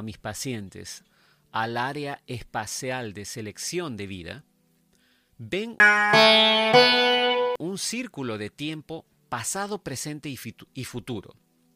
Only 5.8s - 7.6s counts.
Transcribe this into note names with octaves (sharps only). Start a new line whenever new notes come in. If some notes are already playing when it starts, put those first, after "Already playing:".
Already playing: G#3
A3
B3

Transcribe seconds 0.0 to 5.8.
mis pacientes al área espacial de selección de vida, ven